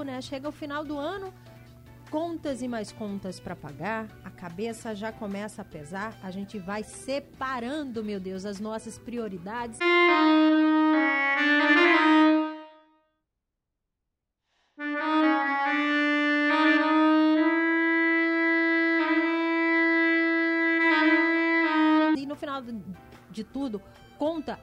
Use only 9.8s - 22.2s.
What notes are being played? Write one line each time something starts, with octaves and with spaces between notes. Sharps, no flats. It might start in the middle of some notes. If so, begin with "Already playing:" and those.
Already playing: F4
D#4
D#4
C#4
D4
D#4
D4
F4
E4
D#4
D4
D4
D#4
C#4
C#4
D4
D#4
D4
D#4
E4
D#4
E4
E4
D#4
E4
D#4
D#4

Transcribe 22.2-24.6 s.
e no final de tudo, conta